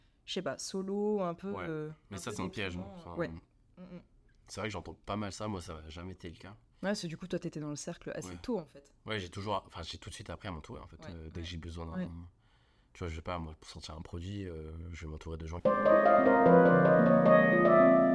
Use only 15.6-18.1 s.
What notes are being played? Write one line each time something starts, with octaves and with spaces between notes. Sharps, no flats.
G#3 C5 D5
C#5 D#5
E4
D#5 F5
C4
A#4 C5
F3 B4 C#5
C5 D5
D3
C#5 D#5
A#3
C#5 D#5
G#3 C#5 D#5
F4
D5 E5
C4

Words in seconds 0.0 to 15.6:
je sais pas, solo, un peu. Ouais. euh, Mais un ça, c'est un piège. hein. Enfin, Ouais. Mm, mm. C'est vrai que j'entends pas mal ça. Moi, ça n'a jamais été le cas. Ouais, parce que du coup, toi, t'étais dans le cercle assez tôt, en fait. Ouais, j'ai toujours. Enfin, j'ai tout de suite appris à m'entourer, en fait. Euh, dès que j'ai besoin d'un. Tu vois, je sais pas, moi, pour sortir un produit, je vais m'entourer de gens